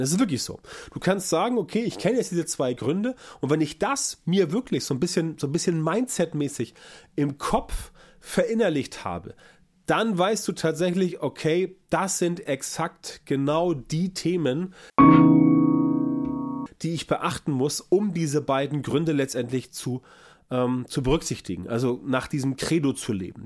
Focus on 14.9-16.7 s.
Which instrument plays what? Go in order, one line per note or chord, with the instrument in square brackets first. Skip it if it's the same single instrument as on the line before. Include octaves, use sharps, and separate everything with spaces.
[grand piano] C#3 E3 B3 D#4 C#6